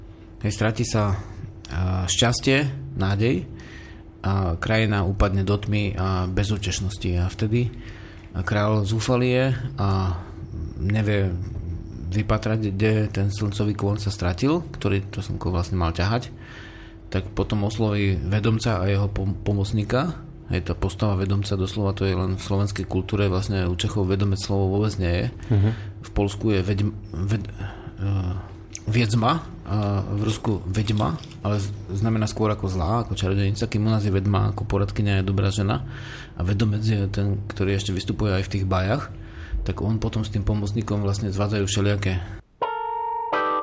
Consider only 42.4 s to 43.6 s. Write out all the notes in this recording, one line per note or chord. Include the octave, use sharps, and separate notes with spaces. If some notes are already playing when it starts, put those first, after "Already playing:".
A4 A#4
D#4 G4 A4 B4 D5